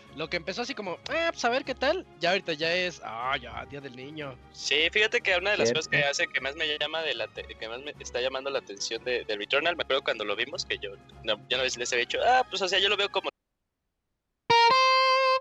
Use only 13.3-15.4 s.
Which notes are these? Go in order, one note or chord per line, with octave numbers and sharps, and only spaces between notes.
A#4
C5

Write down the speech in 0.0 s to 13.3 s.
Lo que empezó así como, eh, pues a ver qué tal. Ya ahorita ya es, ah, ya, Día del Niño. Sí, fíjate que una de las cosas que hace que más me llama de la que más me está llamando la atención de, Returnal, me acuerdo cuando lo vimos, que yo no, ya no les había dicho, ah, pues o sea, yo lo veo como